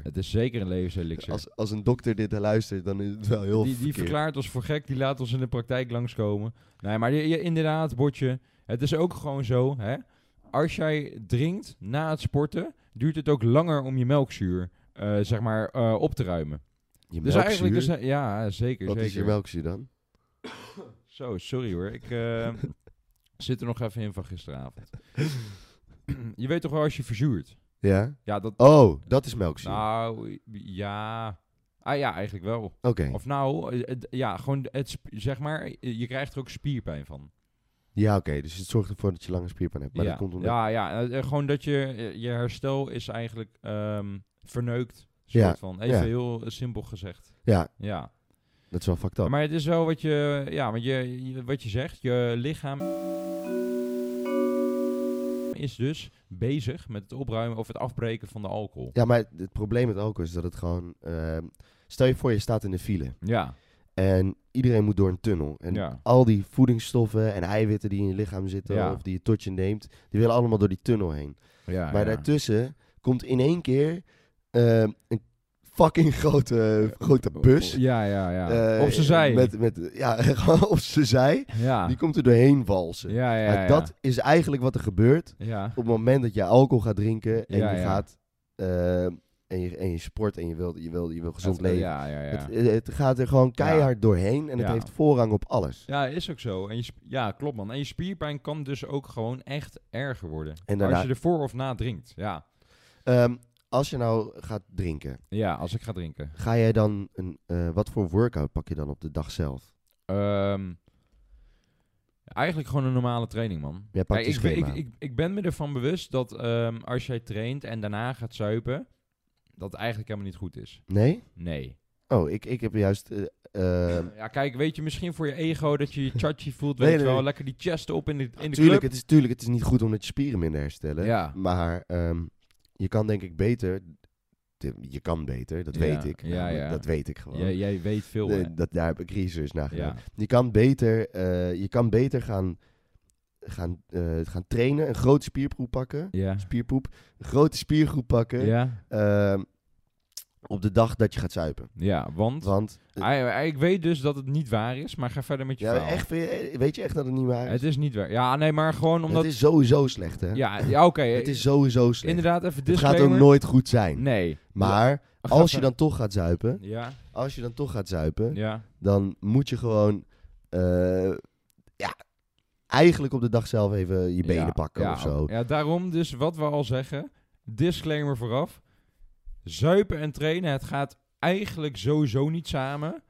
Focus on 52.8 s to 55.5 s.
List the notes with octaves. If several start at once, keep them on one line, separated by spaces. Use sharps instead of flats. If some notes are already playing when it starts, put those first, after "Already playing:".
Already playing: F#3 C#4 E4 D5
B3 F#4
B3 D4 F#4 C#5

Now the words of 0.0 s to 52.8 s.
Het is zeker een levenselixer. Als, als een dokter dit luistert, dan is het wel heel Die, die verkeerd. verklaart ons voor gek, die laat ons in de praktijk langskomen. Nee, maar je, je- inderdaad, Botje, het is ook gewoon zo, hè. Als jij drinkt na het sporten, duurt het ook langer om je melkzuur, eh, zeg maar, eh, op te ruimen. Je Dus eigenlijk, dus, ja, zeker, Wat zeker. is je melkzuur dan? Zo, sorry hoor. Ik eh, zit er nog even in van gisteravond. je weet toch wel als je verzuurt? Ja? Ja, dat... Oh, dat is melkzuur. Nou, ja... Ah ja, eigenlijk wel. Oké. Of nou, het- ja, gewoon het, zeg maar, je krijgt er ook spierpijn van. Ja, oké. Dus het zorgt ervoor dat je lange spierpijn hebt. Maar ja. dat komt omdat... ja, ja, eh, gewoon dat je, je herstel is eigenlijk ehm, verneukt. Ja, Soort van. Even heel eh, simpel gezegd. Ja, Ja. dat is wel fucked up. Maar het is wel wat je, ja, want je, je- wat je zegt, je lichaam